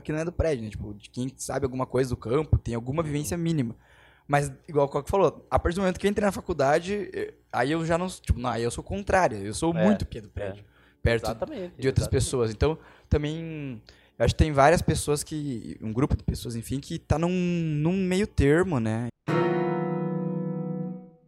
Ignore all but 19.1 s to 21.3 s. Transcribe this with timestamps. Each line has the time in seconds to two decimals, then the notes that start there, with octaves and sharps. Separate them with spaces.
19.28 D#3 E3 F#3 A#3 B3 F4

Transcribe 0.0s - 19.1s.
que não é do prédio, né? Tipo, de quem sabe alguma coisa do campo, tem alguma vivência mínima. Mas, igual o Coque falou, a partir do momento que eu entrei na faculdade, aí eu já não. Tipo, não, aí eu sou contrário. Eu sou é, muito pé do prédio. É. Perto exatamente, de outras exatamente. pessoas. Então, também. Eu acho que tem várias pessoas que. Um grupo de pessoas, enfim, que tá num, num meio termo, né?